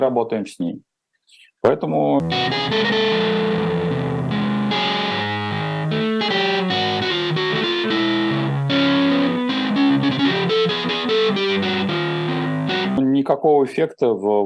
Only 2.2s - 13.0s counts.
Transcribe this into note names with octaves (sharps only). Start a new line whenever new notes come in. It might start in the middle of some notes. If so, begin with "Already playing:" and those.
Already playing: E2
C3 F#4
G#4
G#3 A4
A#4
A4
F3
E2
C3
G#3
F#3 G#4
G#2
D#3
A3
G#4
F#3 G4
G#2 F#4
F#4
D#3 F4
F#4
A3
F#4
F4
G#3 E4
C#3
F3 C#4
B3
G#3 C4
C#4
C#3
C#4
C4
C#4
F#4
F3 G4
A4
B3 G#4
G#4
G3 A4
G4
G2
F#4
D#3 F4
C4
G3 F#4